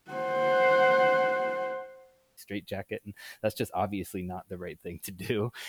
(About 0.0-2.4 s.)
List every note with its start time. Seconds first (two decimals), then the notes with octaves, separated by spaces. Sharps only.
0.11 C5 F#5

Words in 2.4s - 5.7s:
straight jacket, and that's just obviously not the right thing to do.